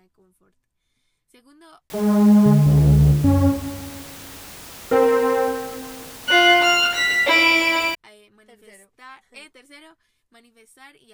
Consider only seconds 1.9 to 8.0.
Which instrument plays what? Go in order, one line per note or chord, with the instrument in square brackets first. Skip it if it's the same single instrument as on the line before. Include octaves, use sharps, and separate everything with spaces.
[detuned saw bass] G#3
[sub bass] D3
[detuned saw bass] C#2
[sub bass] F#2 [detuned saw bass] C#4
[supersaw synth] C4 [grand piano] A#4
[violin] F4 F#6
F6
B6
E4 D7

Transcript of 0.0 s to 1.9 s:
de confort. Segundo,